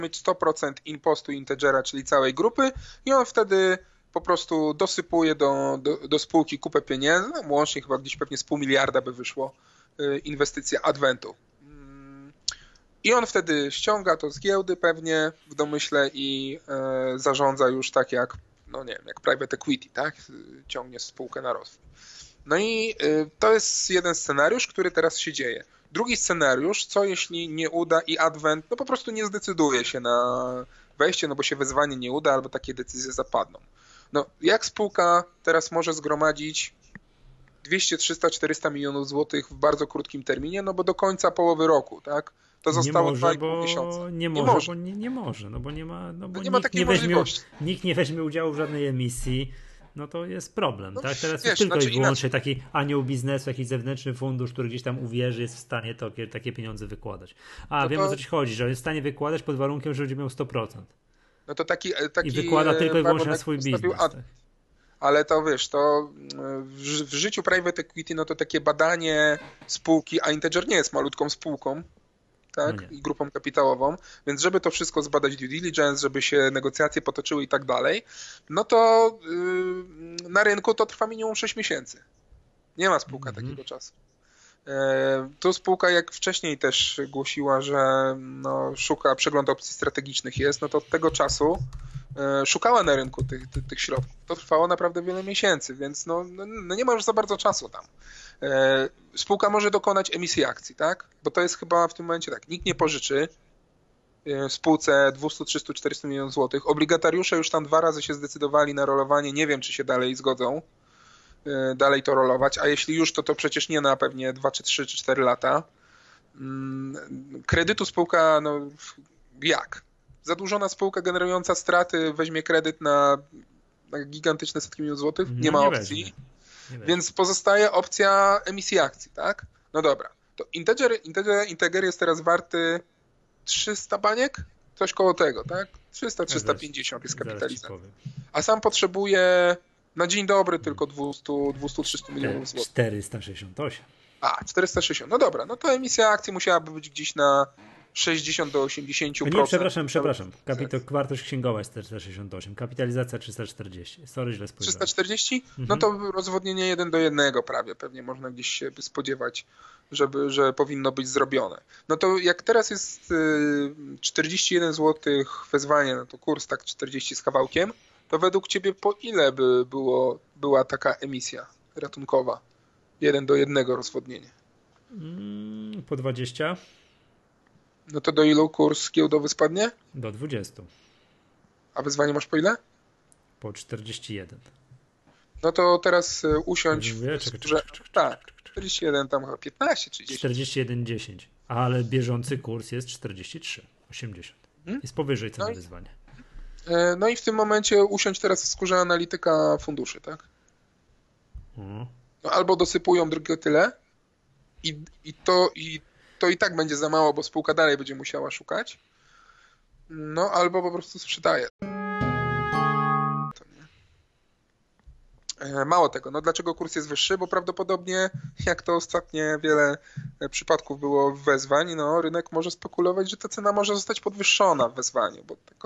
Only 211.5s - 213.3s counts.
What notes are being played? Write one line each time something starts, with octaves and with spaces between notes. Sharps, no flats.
G3 G#4
D#2 B2 G#3
D3 A3 G5 C#6 D#6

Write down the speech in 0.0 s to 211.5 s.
mieć 100% impostu integera, czyli całej grupy i on wtedy po prostu dosypuje do, do, do spółki kupę pieniędzy, no, łącznie chyba gdzieś pewnie z pół miliarda by wyszło y, inwestycja Adventu. Mm. I on wtedy ściąga to z giełdy pewnie w domyśle i e, zarządza już tak jak, no nie wiem, jak private equity, tak? Ciągnie spółkę na rozwój. No i y, to jest jeden scenariusz, który teraz się dzieje. Drugi scenariusz, co jeśli nie uda i Advent no po prostu nie zdecyduje się na wejście, no bo się wezwanie nie uda albo takie decyzje zapadną. No jak spółka teraz może zgromadzić 200, 300, 400 milionów złotych w bardzo krótkim terminie, no bo do końca połowy roku, tak? To zostało nie może, bo miesiąca. Nie może, nie może. Bo nie, nie może, no bo nie ma, no bo nie ma takiej nie weźmie, możliwości. Nikt nie weźmie udziału w żadnej emisji no to jest problem. No, tak? Teraz wiesz, jest tylko znaczy i wyłącznie taki anioł biznesu, jakiś zewnętrzny fundusz, który gdzieś tam uwierzy, jest w stanie to, takie pieniądze wykładać. A no wiem to... o co ci chodzi, że jest w stanie wykładać pod warunkiem, że będzie miał 100%. No to taki, e, taki I wykłada tylko i wyłącznie na swój biznes. Ad... Tak. Ale to wiesz, to w, w życiu private equity, no to takie badanie spółki, a Integer nie jest malutką spółką, tak? No I grupą kapitałową, więc żeby to wszystko zbadać due diligence, żeby się negocjacje potoczyły i tak dalej, no to yy, na rynku to trwa minimum 6 miesięcy. Nie ma spółka mm -hmm. takiego czasu. E, tu spółka, jak wcześniej też głosiła, że no, szuka, przegląd opcji strategicznych jest, no to od tego czasu e, szukała na rynku tych, tych, tych środków. To trwało naprawdę wiele miesięcy, więc no, no, no nie ma już za bardzo czasu tam. E, spółka może dokonać emisji akcji, tak? Bo to jest chyba w tym momencie tak. Nikt nie pożyczy e, spółce 200, 300, 400 milionów złotych. Obligatariusze już tam dwa razy się zdecydowali na rolowanie. Nie wiem, czy się dalej zgodzą e, dalej to rolować, a jeśli już, to to przecież nie na pewnie 2, czy 3, czy 4 lata. Mm, kredytu spółka, no jak? Zadłużona spółka generująca straty weźmie kredyt na, na gigantyczne setki milionów złotych? Nie, no, ma nie opcji. Weźmie. Więc pozostaje opcja emisji akcji, tak? No dobra. To Integer, Integer, Integer jest teraz warty 300 baniek? Coś koło tego, tak? 300, 350 jest kapitalizacja. A sam potrzebuje na dzień dobry tylko 200, 200-300 milionów złotych. 468. A, 460. No dobra, no to emisja akcji musiałaby być gdzieś na 60 do 80%. Nie, przepraszam, przepraszam. Kapito, wartość księgowa jest 468, kapitalizacja 340. Sorry, źle spojrzałem. 340? Mhm. No to rozwodnienie 1 do 1 prawie. Pewnie można gdzieś się spodziewać, żeby, że powinno być zrobione. No to jak teraz jest 41 zł wezwanie, no to kurs tak 40 z kawałkiem, to według ciebie po ile by było, była taka emisja ratunkowa? 1 do 1 rozwodnienie. Mm, po 20. No to do ilu kurs giełdowy spadnie? Do 20. A wyzwanie masz po ile? Po 41. No to teraz e, usiądź Mówię, czekaj, czekaj, czekaj, Tak, 41 tam chyba 15 czy 10. 41 10. Ale bieżący kurs jest 43 80. Hmm? Jest powyżej ceny no wyzwania. E, no i w tym momencie usiądź teraz w skórze analityka funduszy, tak? Hmm. No albo dosypują drugie tyle i, i to i to i tak będzie za mało, bo spółka dalej będzie musiała szukać. No, albo po prostu sprzedaje